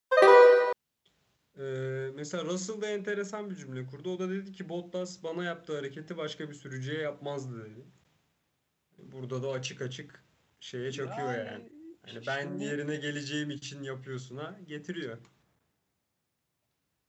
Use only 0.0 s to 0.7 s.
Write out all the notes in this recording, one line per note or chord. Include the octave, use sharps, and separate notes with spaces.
C5
D#5
G4
B4